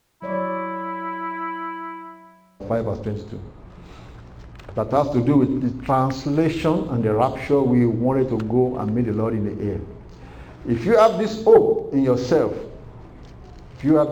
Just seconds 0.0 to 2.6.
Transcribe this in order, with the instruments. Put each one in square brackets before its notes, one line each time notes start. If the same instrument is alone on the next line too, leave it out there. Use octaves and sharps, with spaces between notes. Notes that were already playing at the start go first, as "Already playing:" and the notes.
[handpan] F#3 C#5 D5 [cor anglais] E4